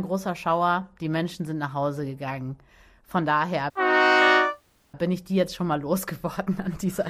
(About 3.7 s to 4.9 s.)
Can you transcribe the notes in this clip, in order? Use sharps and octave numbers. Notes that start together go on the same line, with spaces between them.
C4 D#4 F#4
D5